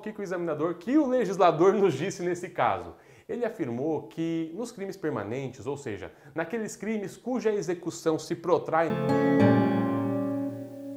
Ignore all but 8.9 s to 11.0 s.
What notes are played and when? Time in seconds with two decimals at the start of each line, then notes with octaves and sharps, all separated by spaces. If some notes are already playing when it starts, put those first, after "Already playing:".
Already playing: C#3 F3 A3
9.09 C#4
9.40 A#2 G3